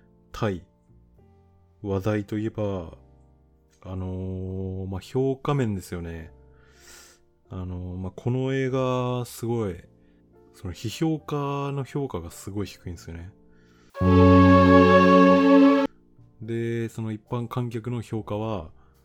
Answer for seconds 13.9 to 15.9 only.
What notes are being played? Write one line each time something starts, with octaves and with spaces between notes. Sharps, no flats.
F#2 C#4 A4 C#5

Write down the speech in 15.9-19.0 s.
で、その一般観客の評価は